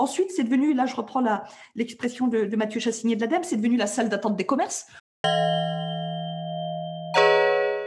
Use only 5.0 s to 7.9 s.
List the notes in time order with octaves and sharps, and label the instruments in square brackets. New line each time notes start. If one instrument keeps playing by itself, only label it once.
[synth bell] E3 D#5 F5 G7
G#4 B4 C#5 D#5 F#5 A#5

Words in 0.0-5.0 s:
Ensuite, c'est devenu, là je reprends l'expression de, de Mathieu Chassigné de c'est devenu la salle d'attente des commerces.